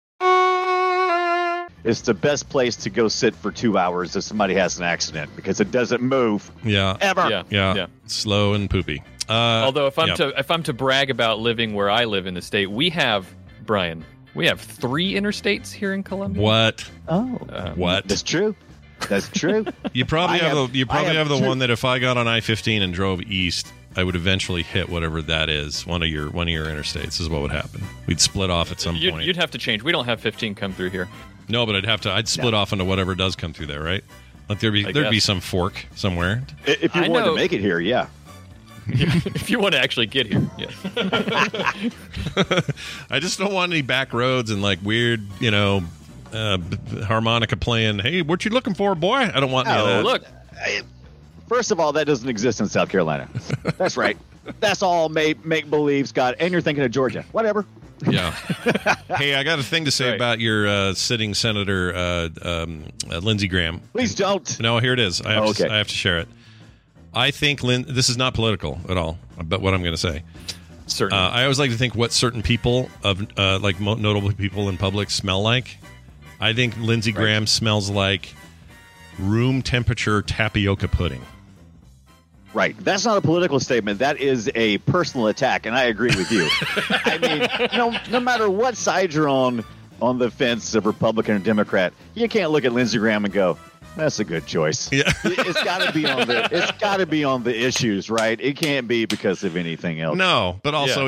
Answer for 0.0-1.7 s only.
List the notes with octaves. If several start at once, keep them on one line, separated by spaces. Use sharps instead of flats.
F#4
F#4
F4